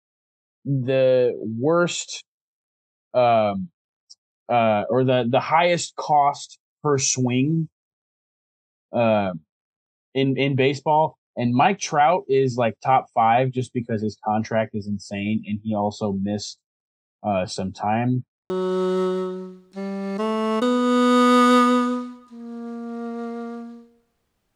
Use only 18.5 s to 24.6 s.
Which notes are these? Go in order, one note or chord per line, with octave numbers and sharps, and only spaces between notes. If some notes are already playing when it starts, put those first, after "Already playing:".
Already playing: F#3
G3
A3
B3
A#3